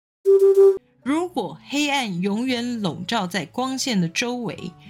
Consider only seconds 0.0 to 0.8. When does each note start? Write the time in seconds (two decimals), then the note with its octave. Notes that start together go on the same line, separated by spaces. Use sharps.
0.26 G4
0.40 G4
0.56 G4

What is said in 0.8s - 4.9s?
如果黑暗永远笼罩在光线的周围，